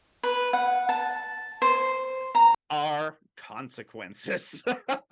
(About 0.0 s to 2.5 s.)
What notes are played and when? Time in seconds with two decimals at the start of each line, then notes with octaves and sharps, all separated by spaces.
0.23 B4
0.53 F#5
0.89 A5
1.62 C5
2.35 A#5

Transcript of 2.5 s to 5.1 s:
There are consequences.